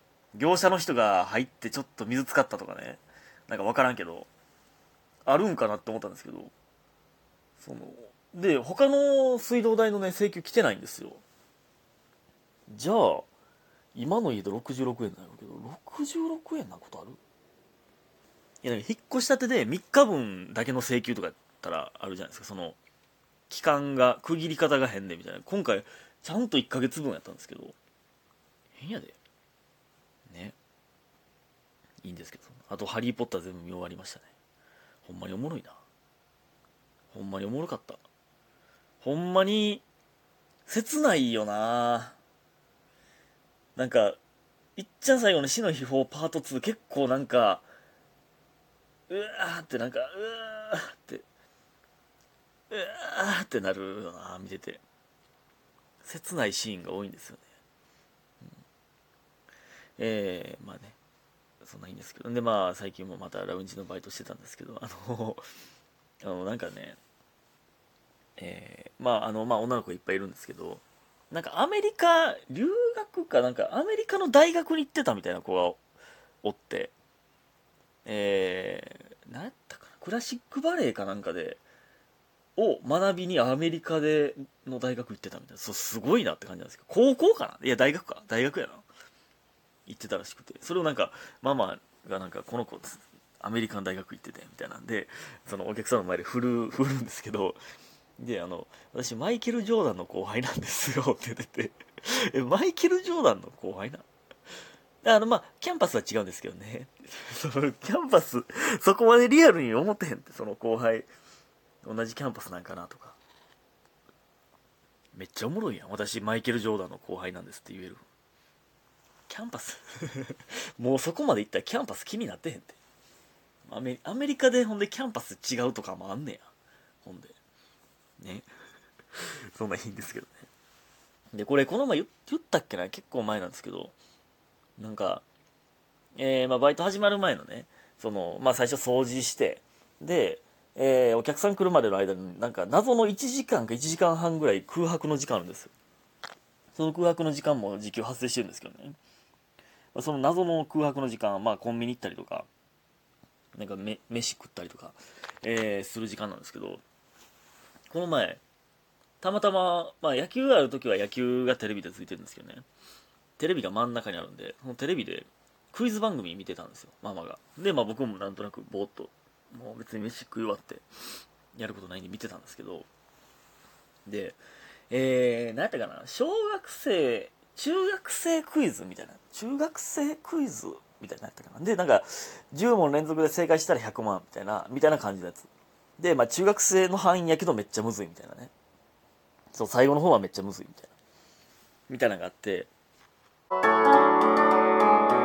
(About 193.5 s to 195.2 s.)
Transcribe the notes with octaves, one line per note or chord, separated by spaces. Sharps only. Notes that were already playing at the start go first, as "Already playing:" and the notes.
Already playing: F#3 B4 E5
A2 A4 C#5
C#4
F#3 D4
A2
D4
F#3
G#3
B2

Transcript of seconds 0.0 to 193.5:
業者の人が入ってちょっと水使ったとかね。なんかわからんけど、あるんかなって思ったんですけど、その、で、他の水道代のね、請求来てないんですよ。じゃあ、今の家で66円なんやけど、66円なことある？いや、なんか引っ越したてで3日分だけの請求とかやったらあるじゃないですか。その、期間が、区切り方が変でみたいな。今回、ちゃんと1ヶ月分やったんですけど 変やで。ね。いいんですけどあと「ハリー・ポッター」全部見終わりましたね。ほんまにおもろいな。ほんまにおもろかった。ほんまに切ないよな。なんか いっちゃん最後の死の秘宝パート2結構なんか うわーってなんかうわーってうわーってなるよな見てて。切ないシーンが多いんですよね。うん、えー、まあね、そんないいんですけど、で、まあ、最近もまたラウンジのバイトしてたんですけど、あの、あの、なんかね、えー、まあ、あの、まあ、女の子いっぱいいるんですけど、なんかアメリカ、留学かなんかアメリカの大学に行ってたみたいな子がおって、えー、何やったかな、クラシックバレエかなんかで、を学びにアメリカでの大学行ってたみたいな。そう、すごいなって感じなんですけど、高校かな？いや、大学か。大学やな。行ってたらしくて。それをなんか、ママがなんか、この子、アメリカの大学行ってて、みたいなんで、そのお客さんの前で振る、 振るんですけど、で、あの、私、マイケル・ジョーダンの後輩なんですよ、 って言ってて、え、マイケル・ジョーダンの後輩なあの、まあ、キャンパスは違うんですけどね。その、キャンパス、そこまでリアルに思ってへんって、その後輩。同じキャンパスなんかなとか。めっちゃおもろいやん。私マイケル・ジョーダンの後輩なんですって言える。キャンパス？もうそこまで行ったらキャンパス気になってへんって。アメアメリカでほんでキャンパス違うとかもあんねや。ほんで。ね。そんないいんですけどね。でこれこの前言ったっけな？結構前なんですけど。なんかえー、まあバイト始まる前のね。そのまあ最初掃除して。で えー、お客さん来るまでの間になんか謎の1時間か1時間半ぐらい空白の時間あるんですよ。その空白の時間も時給発生してるんですけどね。その謎の空白の時間、まあコンビニ行ったりとか、なんかめ飯食ったりとか、えー、する時間なんですけど、この前、たまたま、まあ野球がある時は野球がテレビでついてるんですけどね、テレビが真ん中にあるんで、そのテレビでクイズ番組見てたんですよ、ママが。で、まあ僕もなんとなくぼーっともう別に飯食い終わってやることないんで見てたんですけどでえー、何やったかな小学生中学生クイズみたいな中学生クイズみたいなやったかな。で、なんか、10問連続で正解したら100万みたいな、みたいな感じのやつ。で、まあ中学生の範囲やけどめっちゃむずいみたいなね。そう、最後の方はめっちゃむずいみたいな。みたいなのがあって、